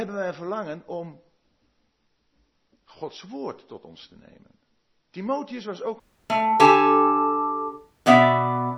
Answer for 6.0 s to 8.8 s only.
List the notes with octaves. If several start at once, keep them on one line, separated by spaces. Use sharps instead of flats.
A3
D3 G4 A4 G#5
B2 B3 D5 E5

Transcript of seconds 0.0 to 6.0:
hebben wij een verlangen om Gods woord tot ons te nemen? Timotheus was ook